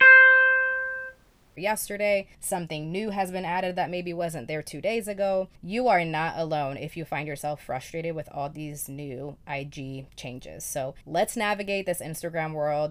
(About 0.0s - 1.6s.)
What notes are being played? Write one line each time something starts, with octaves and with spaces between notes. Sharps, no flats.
C5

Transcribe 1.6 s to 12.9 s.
yesterday. Something new has been added that maybe wasn't there two days ago. You are not alone if you find yourself frustrated with all these new IG changes. So let's navigate this Instagram world